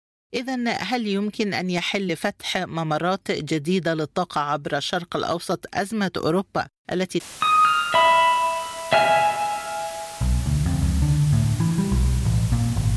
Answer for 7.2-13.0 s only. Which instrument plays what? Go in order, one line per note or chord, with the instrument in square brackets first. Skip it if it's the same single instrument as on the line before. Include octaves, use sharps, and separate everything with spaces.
[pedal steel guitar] D#6
F6
E5 B5
E5 G#5 F6
[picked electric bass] B1
D2
F2
C#2
D3
A2
E3
G3
B1
A1
A#2
G#1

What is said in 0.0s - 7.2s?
إذا هل يمكن أن يحل فتح ممرات جديدة للطاقة عبر الشرق الأوسط أزمة أوروبا التي